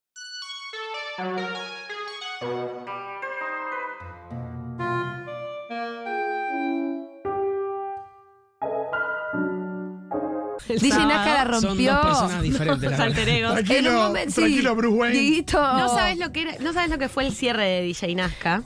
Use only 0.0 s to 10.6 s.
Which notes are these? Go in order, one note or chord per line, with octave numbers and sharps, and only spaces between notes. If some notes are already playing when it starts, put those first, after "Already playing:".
F#6
C#6
A4
D5
F#3
A#4
G#5
G#4
C#6
F#5
B2
G3
C5
D#4
B4
F2
B2 A#3
C3 G3 F4
D5
A#3
F4 G#4 G5
C#4 E4
G4
A4 B4 D#5 E5 G#5
D#5 B5 F6 F#6
F#3 D4
D#4 G#4 C5 C#5 F5 G#5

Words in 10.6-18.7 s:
el DJ sábado. Nazca la Son rompió. dos personas diferentes, la alter egos. Tranquilo, momento, sí. tranquilo, Bruce Wayne. Dieguito. No sabes lo que era, no sabes lo que fue el cierre de DJ Nazca.